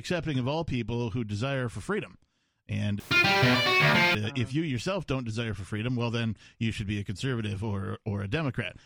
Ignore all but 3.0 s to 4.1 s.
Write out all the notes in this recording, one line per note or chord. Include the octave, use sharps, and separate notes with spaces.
F4
G3
B2
D5
F#4
D2
F3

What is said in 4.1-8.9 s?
uh, if you yourself don't desire for freedom, well, then you should be a conservative or or a Democrat.